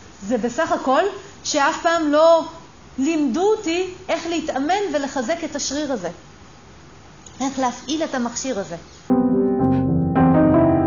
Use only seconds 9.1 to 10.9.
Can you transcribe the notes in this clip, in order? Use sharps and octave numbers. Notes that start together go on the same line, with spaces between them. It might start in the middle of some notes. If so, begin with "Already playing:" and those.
Already playing: B1 G3 B3 C4
G3
F#1 C4
E2
E2 C4
D#4
F#1
E4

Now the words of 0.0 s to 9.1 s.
זה בסך הכל שאף פעם לא לימדו אותי איך להתאמן ולחזק את השריר הזה, איך להפעיל את המכשיר הזה.